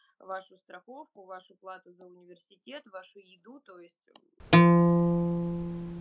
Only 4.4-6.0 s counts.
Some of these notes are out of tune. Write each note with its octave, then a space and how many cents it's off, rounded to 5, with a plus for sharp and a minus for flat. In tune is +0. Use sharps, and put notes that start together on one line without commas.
F3 -30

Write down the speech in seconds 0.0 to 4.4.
вашу страховку, вашу плату за университет, вашу еду, то есть